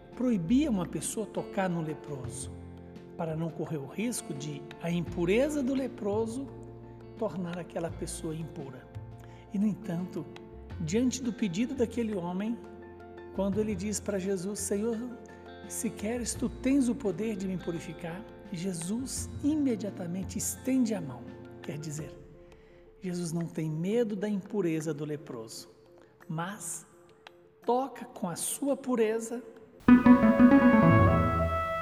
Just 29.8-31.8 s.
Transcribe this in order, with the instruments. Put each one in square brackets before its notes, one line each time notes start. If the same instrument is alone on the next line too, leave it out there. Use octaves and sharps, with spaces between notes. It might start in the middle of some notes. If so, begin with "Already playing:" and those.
[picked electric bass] B3
[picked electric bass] B3 [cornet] C#5
[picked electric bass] A3
B3
C#4
B3
A3
E3
A2
F#2
[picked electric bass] E2 [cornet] E5
[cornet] E5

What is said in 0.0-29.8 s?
proibia uma pessoa tocar no leproso, para não correr o risco de a impureza do leproso tornar aquela pessoa impura. E, no entanto, diante do pedido daquele homem, quando ele diz para Jesus: Senhor, se queres, tu tens o poder de me purificar. Jesus imediatamente estende a mão. Quer dizer, Jesus não tem medo da impureza do leproso, mas toca com a sua pureza